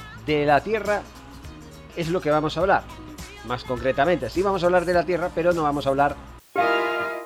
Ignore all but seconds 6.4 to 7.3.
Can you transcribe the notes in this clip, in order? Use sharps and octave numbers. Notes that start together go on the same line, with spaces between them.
E4 F4 G4 A#4 D#5 F5 G#5 F6